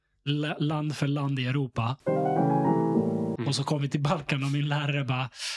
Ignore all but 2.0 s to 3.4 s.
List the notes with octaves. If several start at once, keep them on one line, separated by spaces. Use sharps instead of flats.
C3 D#3 G3 C5
F5
F#5
C#3 E3 A3 G5
G#5
C3 E3 A3 A#5
A2 E3 G3 A#3